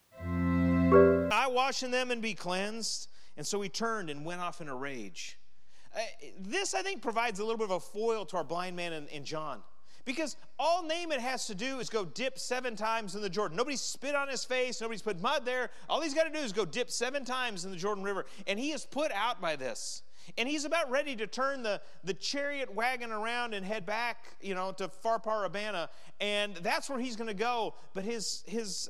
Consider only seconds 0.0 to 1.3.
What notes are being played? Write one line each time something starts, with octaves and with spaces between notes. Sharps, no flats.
F2 C5 E5
G4 B4 D5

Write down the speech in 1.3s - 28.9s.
I wash in them and be cleansed? And so he turned and went off in a rage. Uh, this, I think, provides a little bit of a foil to our blind man in, in John. Because all Naaman has to do is go dip seven times in the Jordan. Nobody's spit on his face, nobody's put mud there. All he's got to do is go dip seven times in the Jordan River. And he is put out by this. And he's about ready to turn the, the chariot wagon around and head back, you know, to Pharpar Abana. And that's where he's going to go. But his, his,